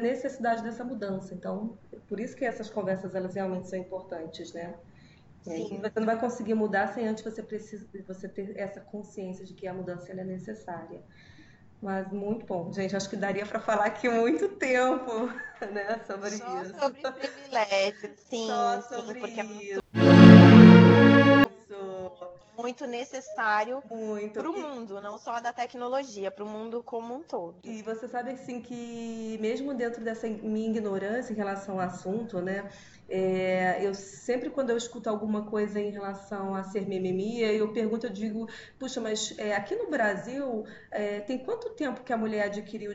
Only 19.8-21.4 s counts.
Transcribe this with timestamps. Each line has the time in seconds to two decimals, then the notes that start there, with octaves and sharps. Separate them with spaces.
19.93 A2 F3 A3 C#4 C#5
20.38 A#4
20.83 C#4 C#5